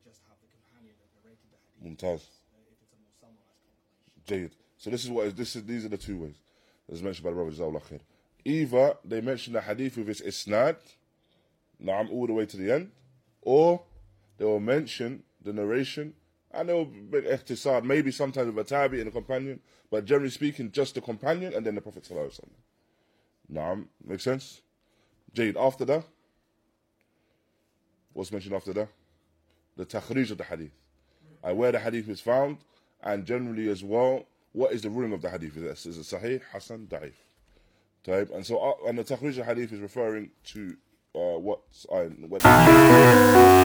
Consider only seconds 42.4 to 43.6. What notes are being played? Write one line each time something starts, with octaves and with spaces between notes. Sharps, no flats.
B1 B3
E3
C#3 E4
B2 B3
C#3
B2
G#2 B3
F#2 F#4